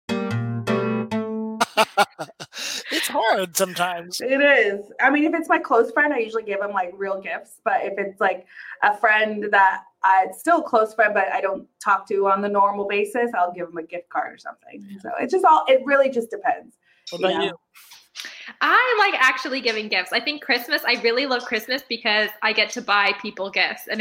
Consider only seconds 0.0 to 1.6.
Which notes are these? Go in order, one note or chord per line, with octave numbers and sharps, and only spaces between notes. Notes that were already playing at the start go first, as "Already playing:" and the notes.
G3 A#3
A#2
B2 G3 A3
A3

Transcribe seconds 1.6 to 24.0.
it's hard sometimes. it is. I mean, if it's my close friend, I usually give them like real gifts. But if it's like a friend that I still a close friend, but I don't talk to on the normal basis, I'll give them a gift card or something. So it just all it really just depends. What about Yeah. you? I like actually giving gifts. I think Christmas, I really love Christmas because I get to buy people gifts and